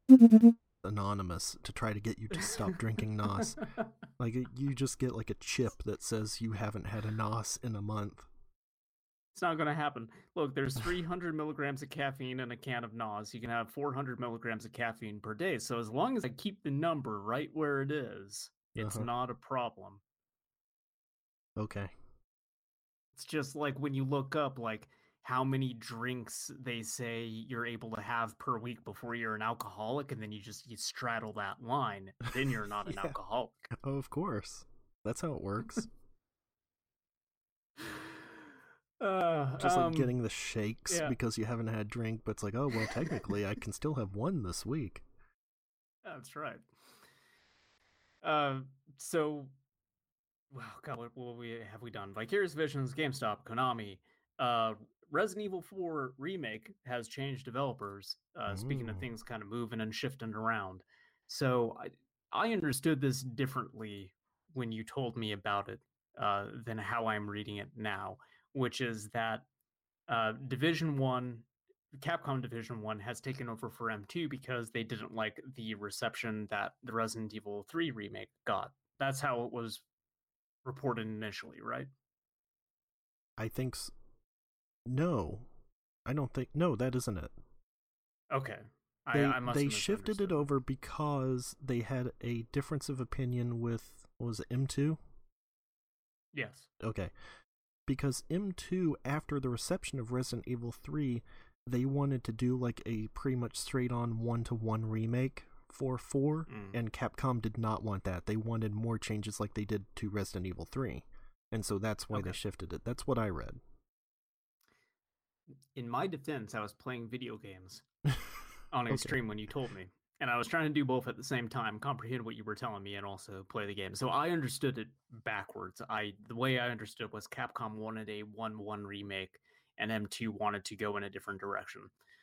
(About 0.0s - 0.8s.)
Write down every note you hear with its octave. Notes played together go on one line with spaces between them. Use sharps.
C4
A#3
A3
A#3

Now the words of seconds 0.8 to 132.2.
Anonymous to try to get you to stop drinking NOS. Like you just get like a chip that says you haven't had a NOS in a month. It's not going to happen. Look, there's 300 milligrams of caffeine in a can of NOS. You can have 400 milligrams of caffeine per day. So as long as I keep the number right where it is, it's Uh-huh. not a problem. Okay. It's just like when you look up, like, how many drinks they say you're able to have per week before you're an alcoholic and then you just you straddle that line then you're not an Yeah. alcoholic Oh, of course. That's how it works. uh, Just um, like getting the shakes yeah. because you haven't had drink, but it's like, oh well, technically I can still have one this week. that's right. Uh so well god what, what we have we done? Vicarious visions gamestop konami uh resident evil 4 remake has changed developers uh speaking of things kind of moving and shifting around. So i i understood this differently when you told me about it uh than how i'm reading it now which is that uh division 1 Capcom Division 1 has taken over for M2 because they didn't like the reception that the Resident Evil 3 remake got. That's how it was reported initially, right? I think. S- no, I don't think. No, that isn't it. Okay. They I, I must they shifted it over because they had a difference of opinion with what was it M two? Yes. Okay. Because M2, after the reception of Resident Evil 3, they wanted to do like a pretty much straight on one to one remake for 4, Mm. and Capcom did not want that. They wanted more changes like they did to Resident Evil 3. And so that's why they shifted it. That's what I read. In my defense, I was playing video games on Okay. Extreme when you told me. And I was trying to do both at the same time, comprehend what you were telling me and also play the game. So I understood it backwards. I the way I understood was Capcom wanted a 1-1 remake and M2 wanted to go in a different direction.